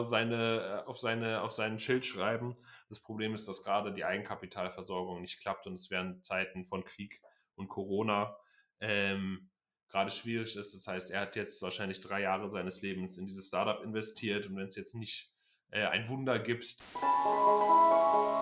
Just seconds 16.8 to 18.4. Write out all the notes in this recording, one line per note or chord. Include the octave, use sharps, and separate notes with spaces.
B5
C#4 A5
G#3
B5
G#3
B5
E4
C#4 C#6
G#3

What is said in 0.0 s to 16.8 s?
seine, äh, auf, seine, auf seinen Schild schreiben. Das Problem ist, dass gerade die Eigenkapitalversorgung nicht klappt und es während Zeiten von Krieg und Corona ähm, gerade schwierig ist. Das heißt, er hat jetzt wahrscheinlich drei Jahre seines Lebens in dieses Startup investiert und wenn es jetzt nicht äh, ein Wunder gibt,